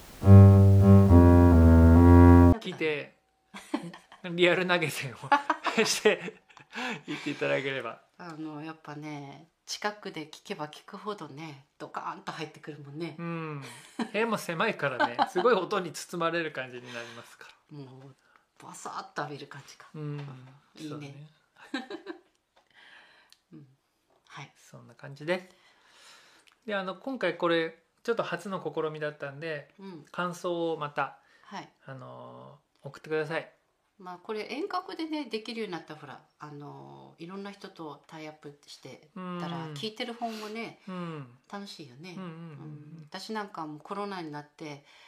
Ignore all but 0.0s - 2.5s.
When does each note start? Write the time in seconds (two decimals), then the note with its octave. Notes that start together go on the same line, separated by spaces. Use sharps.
0.23 G2
0.81 G2
1.09 F2
1.52 E2
1.95 F2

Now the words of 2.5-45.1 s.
来てリアル投げ銭をして行っていただければ。あのやっぱね近くで聞けば聞くほどねドカーンと入ってくるもんね。う、ん。部屋も狭いからね すごい音に包まれる感じになりますから。もうバサッと浴びる感じか。うん。いいね。そうね。はい。そんな感じで。であの今回これちょっと初の試みだったんでうん。感想をまたはい。あの送ってくださいまあこれ遠隔でねできるようになったらほらあのいろんな人とタイアップしてうん。たら聞いてる方もねうん。楽しいよね、うんうんうん私なんかもコロナになって